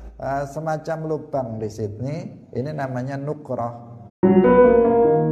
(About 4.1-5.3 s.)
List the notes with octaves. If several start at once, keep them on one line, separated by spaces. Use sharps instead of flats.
F#3
B3
A#3
A#3
D#3